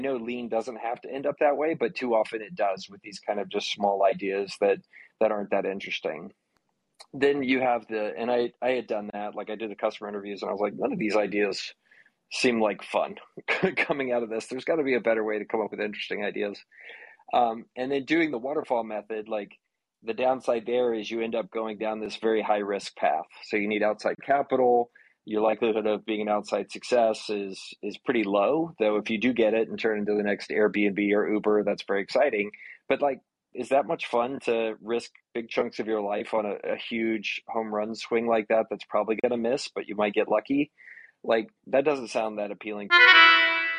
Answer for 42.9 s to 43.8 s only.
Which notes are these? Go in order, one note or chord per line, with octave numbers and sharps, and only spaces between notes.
F4
B4
F#4
E4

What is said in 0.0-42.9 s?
know lean doesn't have to end up that way, but too often it does with these kind of just small ideas that that aren't that interesting. Then you have the and I I had done that like I did the customer interviews and I was like none of these ideas seem like fun coming out of this. There's got to be a better way to come up with interesting ideas. Um, and then doing the waterfall method, like the downside there is you end up going down this very high risk path. So you need outside capital. Your likelihood of being an outside success is is pretty low. Though if you do get it and turn into the next Airbnb or Uber, that's very exciting. But like, is that much fun to risk big chunks of your life on a, a huge home run swing like that? That's probably going to miss, but you might get lucky like that doesn't sound that appealing